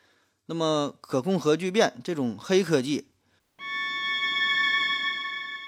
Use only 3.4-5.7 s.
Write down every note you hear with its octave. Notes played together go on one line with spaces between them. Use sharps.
C#6 A6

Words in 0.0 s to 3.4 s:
那么可控核聚变这种黑科技。